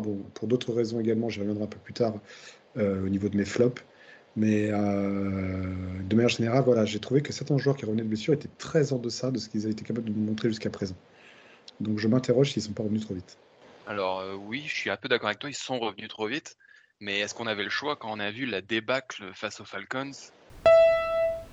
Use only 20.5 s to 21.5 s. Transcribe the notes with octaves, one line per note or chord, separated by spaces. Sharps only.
E5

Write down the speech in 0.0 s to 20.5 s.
Bon, pour d'autres raisons également, j'y reviendrai un peu plus tard au niveau de mes flops. Mais de manière générale, voilà, j'ai trouvé que certains joueurs qui revenaient de blessure étaient très en deçà de ce qu'ils avaient été capables de nous montrer jusqu'à présent. Donc je m'interroge s'ils ne sont pas revenus trop vite. Alors euh, oui, je suis un peu d'accord avec toi, ils sont revenus trop vite. Mais est-ce qu'on avait le choix quand on a vu la débâcle face aux Falcons?